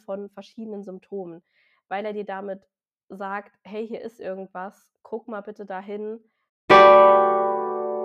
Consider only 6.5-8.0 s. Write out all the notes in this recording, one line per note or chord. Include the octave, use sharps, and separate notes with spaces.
A3 F#4 G4 B4 D5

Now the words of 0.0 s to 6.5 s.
von verschiedenen Symptomen, weil er dir damit sagt, hey, hier ist irgendwas, guck mal bitte dahin,